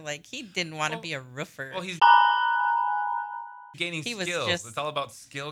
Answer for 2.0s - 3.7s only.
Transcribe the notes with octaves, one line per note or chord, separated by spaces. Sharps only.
G#5 A#5 B5 F#6